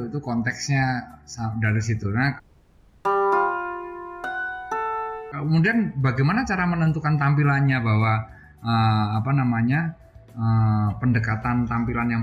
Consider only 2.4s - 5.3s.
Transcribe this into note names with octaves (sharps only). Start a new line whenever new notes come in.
G3
F4
F#5
A4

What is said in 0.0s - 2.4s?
itu konteksnya dari situ nah